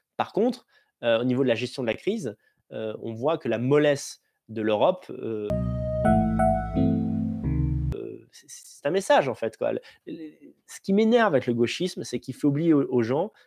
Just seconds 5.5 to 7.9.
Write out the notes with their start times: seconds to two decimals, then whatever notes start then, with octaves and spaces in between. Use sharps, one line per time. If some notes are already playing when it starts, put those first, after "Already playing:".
Already playing: C#2 B2 F#3 D#5
6.04 A1 G#2 E3 A3 E5 F#5
6.39 E5 F#5
6.74 G2 E3 A3 C4
7.44 C#2 C3 D#3